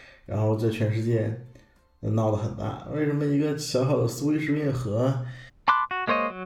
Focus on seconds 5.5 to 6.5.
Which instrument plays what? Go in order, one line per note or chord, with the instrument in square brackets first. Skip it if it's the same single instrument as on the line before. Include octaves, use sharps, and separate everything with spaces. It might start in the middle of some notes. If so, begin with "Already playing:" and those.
[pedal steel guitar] A5 B5 C6 D6 F#6
F#4
G#3 A#3 C5 C#5 D#5
F#3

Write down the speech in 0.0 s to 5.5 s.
然后在全世界闹得很大。为什么一个小小的苏伊士运河？